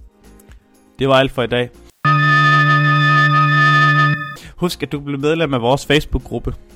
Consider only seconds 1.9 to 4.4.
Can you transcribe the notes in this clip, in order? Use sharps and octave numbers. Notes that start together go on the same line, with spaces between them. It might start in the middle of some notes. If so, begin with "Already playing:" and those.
D3 D#6 A6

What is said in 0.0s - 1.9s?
Det var alt for i dag.